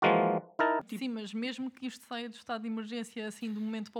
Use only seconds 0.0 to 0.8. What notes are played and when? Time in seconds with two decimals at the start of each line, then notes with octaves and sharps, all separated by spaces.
0.02 E3 F3 G#3 A#3 F4 F#4
0.59 D#4 E4 A#4 A5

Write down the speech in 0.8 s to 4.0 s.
tipo. Sim, mas mesmo que isto saia do estado de emergência assim de um momento para